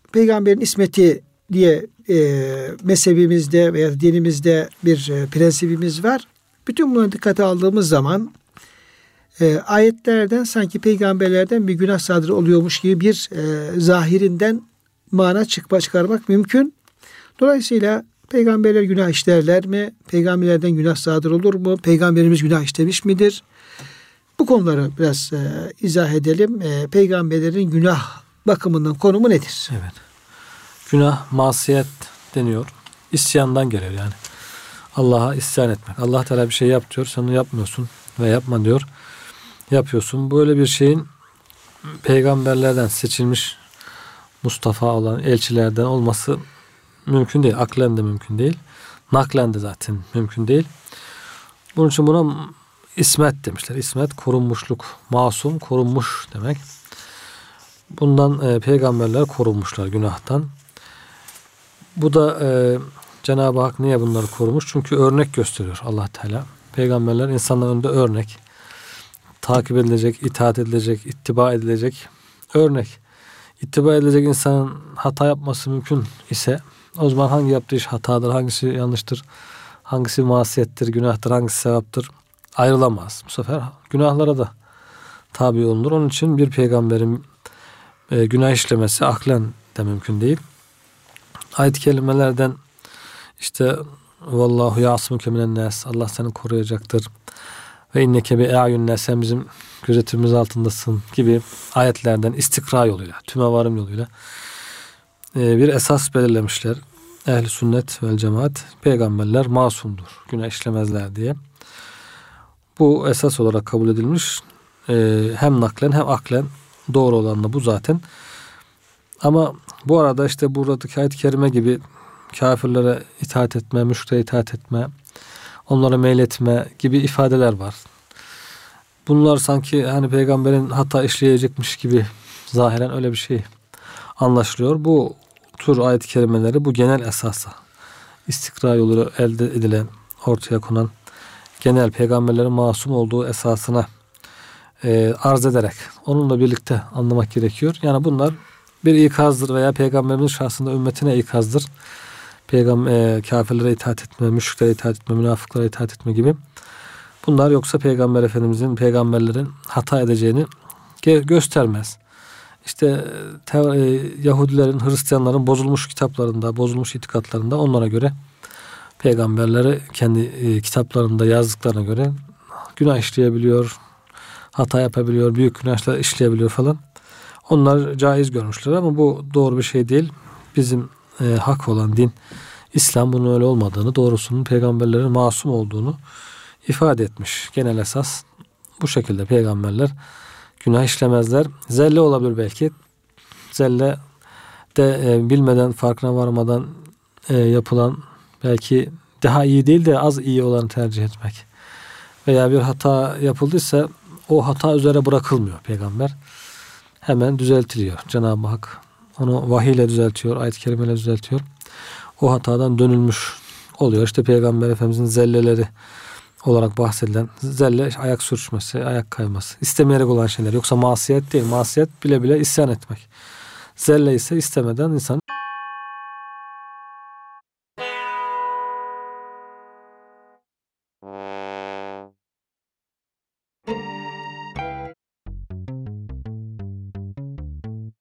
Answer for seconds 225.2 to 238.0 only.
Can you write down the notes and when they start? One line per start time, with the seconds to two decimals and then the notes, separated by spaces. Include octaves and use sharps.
225.28 G#5 C#6 G6 A6 D#7 F#7
227.78 G#3 B3
231.04 G2
233.68 D3 G3 A3 A#3 C5 A#5
234.56 C#2 E4 B4 F5 G5 C#6
235.26 F#1
235.50 F#2
235.68 C3
235.86 G#2
236.09 C2
236.26 A2
236.59 G2
236.95 G2
237.17 C#3
237.38 D2
237.64 A2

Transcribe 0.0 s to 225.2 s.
peygamberin ismeti diye e, mezhebimizde veya dinimizde bir e, prensibimiz var. Bütün bunları dikkate aldığımız zaman e, ayetlerden sanki peygamberlerden bir günah sadır oluyormuş gibi bir e, zahirinden mana çıkma çıkarmak mümkün. Dolayısıyla peygamberler günah işlerler mi? Peygamberlerden günah sadır olur mu? Peygamberimiz günah işlemiş midir? Bu konuları biraz e, izah edelim. E, peygamberlerin günah bakımından konumu nedir? Evet. Günah masiyet deniyor. İsyandan geliyor yani. Allah'a isyan etmek. Allah Teala bir şey yap diyor. Sen onu yapmıyorsun ve yapma diyor. Yapıyorsun. Böyle bir şeyin peygamberlerden seçilmiş Mustafa olan elçilerden olması mümkün değil. Aklen de mümkün değil. Naklen de zaten mümkün değil. Bunun için buna ismet demişler. İsmet korunmuşluk. Masum korunmuş demek. Bundan e, peygamberler korunmuşlar günahtan. Bu da e, Cenab-ı Hak niye bunları korumuş? Çünkü örnek gösteriyor allah Teala. Peygamberler insanların önünde örnek. Takip edilecek, itaat edilecek, ittiba edilecek örnek. İttiba edilecek insanın hata yapması mümkün ise o zaman hangi yaptığı iş hatadır, hangisi yanlıştır, hangisi masiyettir, günahtır, hangisi sevaptır ayrılamaz. Bu sefer günahlara da tabi olunur. Onun için bir peygamberin e, günah işlemesi aklen de mümkün değil. Ayet kelimelerden işte vallahu yasmuke minen nas Allah seni koruyacaktır. Ve inneke bi ayun sen bizim gözetimimiz altındasın gibi ayetlerden istikra yoluyla, tüme varım yoluyla e, bir esas belirlemişler. Ehli sünnet vel cemaat peygamberler masumdur. Günah işlemezler diye. Bu esas olarak kabul edilmiş. E, hem naklen hem aklen doğru olan da bu zaten. Ama bu arada işte buradaki ayet-i kerime gibi kafirlere itaat etme, müşriklere itaat etme, onlara meyletme gibi ifadeler var. Bunlar sanki hani peygamberin hata işleyecekmiş gibi zahiren öyle bir şey anlaşılıyor. Bu tür ayet-i kerimeleri bu genel esasa istikra yolu elde edilen, ortaya konan genel peygamberlerin masum olduğu esasına e, arz ederek onunla birlikte anlamak gerekiyor. Yani bunlar bir ikazdır veya peygamberimiz şahsında ümmetine ikazdır. Peygamber e, kafirlere itaat etme, müşriklere itaat etme, münafıklara itaat etme gibi. Bunlar yoksa peygamber efendimizin peygamberlerin hata edeceğini göstermez. İşte te, e, Yahudilerin, Hristiyanların bozulmuş kitaplarında, bozulmuş itikatlarında onlara göre peygamberleri kendi e, kitaplarında yazdıklarına göre günah işleyebiliyor, hata yapabiliyor, büyük günahlar işleyebiliyor falan. Onlar caiz görmüşler ama bu doğru bir şey değil. Bizim e, hak olan din İslam bunun öyle olmadığını, doğrusunun peygamberlerin masum olduğunu ifade etmiş. Genel esas bu şekilde peygamberler günah işlemezler. Zelle olabilir belki. Zelle de e, bilmeden, farkına varmadan e, yapılan belki daha iyi değil de az iyi olanı tercih etmek. Veya bir hata yapıldıysa o hata üzere bırakılmıyor peygamber. Hemen düzeltiliyor. Cenab-ı Hak onu vahiy ile düzeltiyor, ayet-i kerimeyle düzeltiyor. O hatadan dönülmüş oluyor. İşte Peygamber Efendimizin zelleleri olarak bahsedilen zelle ayak sürçmesi, ayak kayması. istemeyerek olan şeyler. Yoksa masiyet değil. Masiyet bile bile isyan etmek. Zelle ise istemeden insan